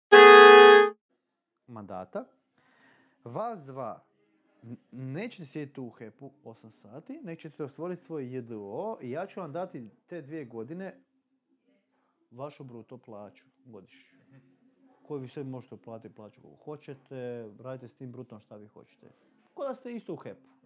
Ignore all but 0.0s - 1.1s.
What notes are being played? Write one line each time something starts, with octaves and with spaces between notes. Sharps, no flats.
A3 B3 G#4